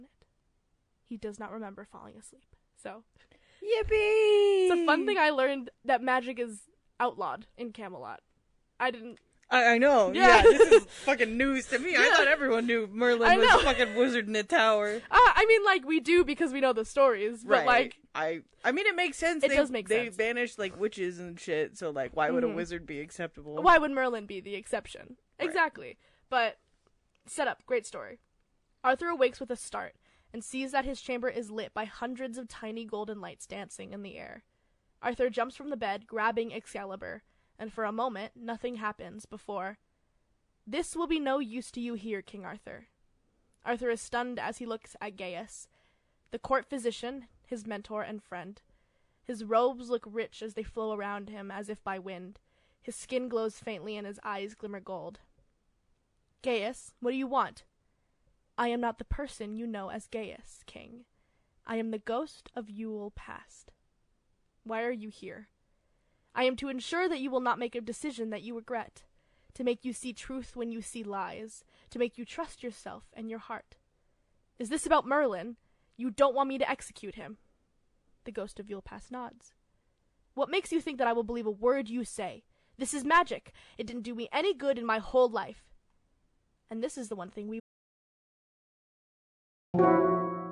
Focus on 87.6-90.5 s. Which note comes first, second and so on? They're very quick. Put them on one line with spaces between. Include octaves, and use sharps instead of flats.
F3 F#4 E4